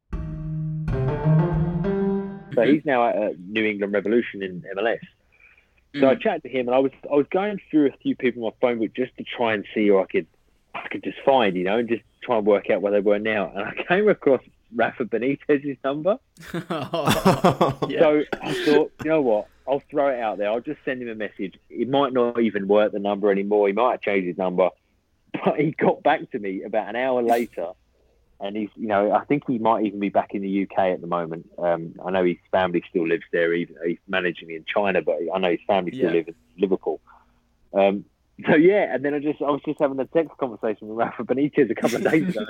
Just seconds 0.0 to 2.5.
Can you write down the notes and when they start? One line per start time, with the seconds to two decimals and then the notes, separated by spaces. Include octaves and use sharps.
0.13 D#3
0.88 B2
0.92 C3
1.08 D3
1.23 D#3
1.39 F3
1.53 F3
1.84 G3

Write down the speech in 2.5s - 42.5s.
So he's now at New England Revolution in MLS. So I chatted to him, and I was I was going through a few people on my phone, but just to try and see who I could I could just find, you know, and just try and work out where they were now, and I came across Rafa Benitez's number. Yeah. So I thought, you know what? I'll throw it out there. I'll just send him a message. It might not even work the number anymore. He might have changed his number. But he got back to me about an hour later, and he's, you know, I think he might even be back in the UK at the moment. Um, I know his family still lives there. He's, he's managing in China, but I know his family still Yeah. live in Liverpool. Um, so yeah, and then I just I was just having a text conversation with Rafa Benitez a couple of days ago.